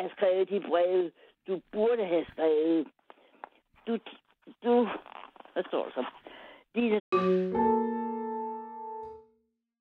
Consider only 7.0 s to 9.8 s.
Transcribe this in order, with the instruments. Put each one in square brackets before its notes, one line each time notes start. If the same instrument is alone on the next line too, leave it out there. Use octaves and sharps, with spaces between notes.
[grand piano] F#3 [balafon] F#4
[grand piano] A#3 A4